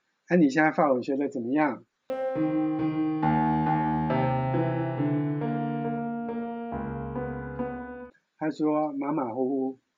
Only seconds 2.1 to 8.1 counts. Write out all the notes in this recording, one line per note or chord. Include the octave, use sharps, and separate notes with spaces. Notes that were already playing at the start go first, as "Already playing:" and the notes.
Already playing: C4
D#3
D#3
D#2
D#2
C3
E3
D3
A#3
A#3
A#3
C#2
B3
B3